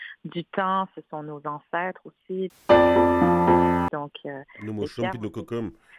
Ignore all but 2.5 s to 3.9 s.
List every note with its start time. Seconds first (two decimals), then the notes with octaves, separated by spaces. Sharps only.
2.69 F2 D5
2.96 F2
3.21 F3
3.47 F2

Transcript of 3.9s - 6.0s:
Donc, nos mochons et nos cocoums.